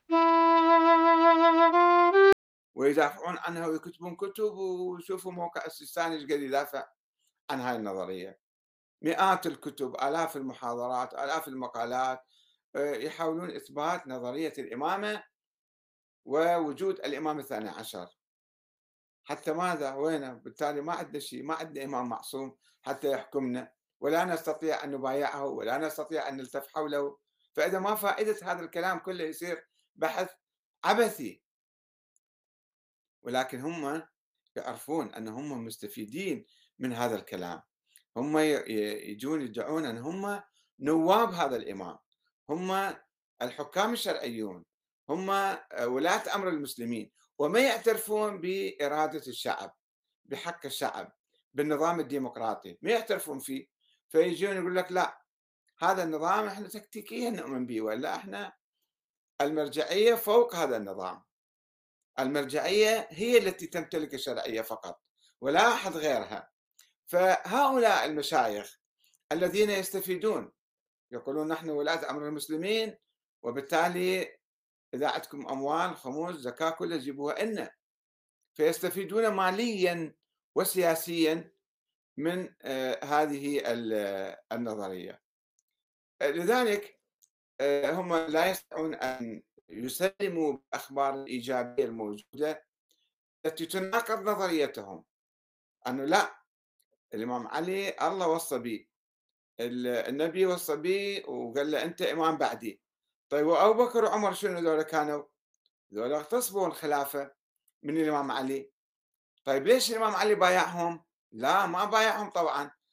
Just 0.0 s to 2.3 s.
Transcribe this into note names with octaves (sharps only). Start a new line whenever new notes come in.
E4
F4
G4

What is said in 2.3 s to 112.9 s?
ويدافعون عنها ويكتبون كتب ويشوفوا موقع السيستاني إيش قد يدافع عن هاي النظرية. مئات الكتب آلاف المحاضرات آلاف المقالات آه، يحاولون إثبات نظرية الإمامة ووجود الإمام الثاني عشر. حتى ماذا؟ وينه؟ بالتالي ما عندنا شيء ما عندنا إمام معصوم حتى يحكمنا ولا نستطيع أن نبايعه ولا نستطيع أن نلتف حوله. فإذا ما فائدة هذا الكلام كله يصير بحث عبثي. ولكن هم يعرفون أن هم مستفيدين من هذا الكلام. هم يجون يدعون أن هم نواب هذا الإمام. هم الحكام الشرعيون. هم ولاة أمر المسلمين. وما يعترفون بإرادة الشعب بحق الشعب بالنظام الديمقراطي. ما يعترفون فيه. فيجون يقول لك لا هذا النظام إحنا تكتيكيا نؤمن به ولا إحنا المرجعية فوق هذا النظام. المرجعية هي التي تمتلك الشرعية فقط ولا أحد غيرها. فهؤلاء المشايخ الذين يستفيدون يقولون نحن ولاة أمر المسلمين وبالتالي إذا عندكم أموال خموس زكاة كلها جيبوها لنا فيستفيدون ماليا وسياسيا من آه، هذه النظرية. لذلك آه، هم لا يستطيعون أن يسلموا بالأخبار الإيجابية الموجودة التي تناقض نظريتهم. أنه لا الإمام علي الله وصى به النبي وصى به وقال له أنت إمام بعدي. طيب وأبو بكر وعمر شنو ذولا كانوا؟ ذولا اغتصبوا الخلافة من الإمام علي طيب ليش الإمام علي بايعهم؟ لا ما بايعهم طبعا